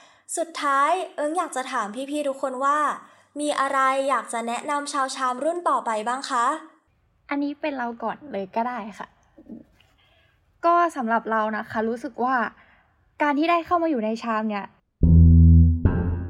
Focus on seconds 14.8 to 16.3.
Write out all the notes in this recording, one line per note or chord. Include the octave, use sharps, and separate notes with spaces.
E2
F2